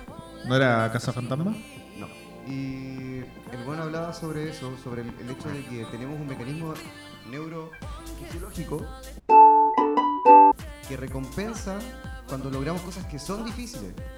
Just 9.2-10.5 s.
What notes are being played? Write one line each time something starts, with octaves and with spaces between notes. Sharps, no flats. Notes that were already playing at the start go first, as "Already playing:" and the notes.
D4 F#4 A4 A5
D4 F#4 A4 B5
B5
D4 G4 B4 A5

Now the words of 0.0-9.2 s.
¿No era Casa Fantasma? No. Y el weón hablaba sobre eso, sobre el, el hecho de que tenemos un mecanismo neurofisiológico